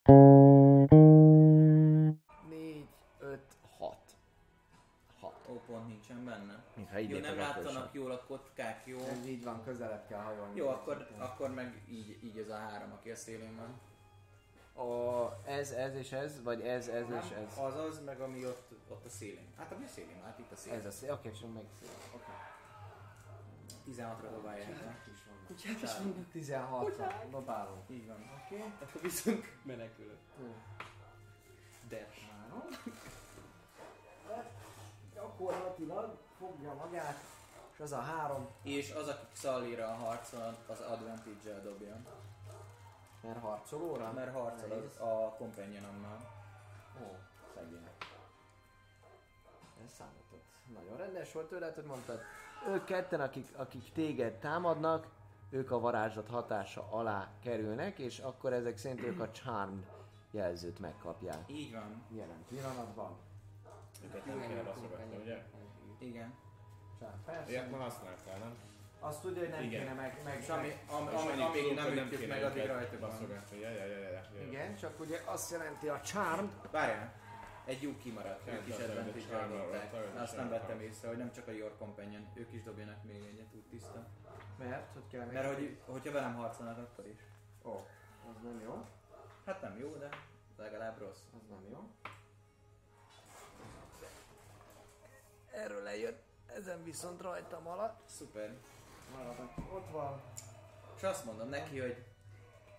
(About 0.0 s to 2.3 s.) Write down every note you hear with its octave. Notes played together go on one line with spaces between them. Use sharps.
C#3
D#3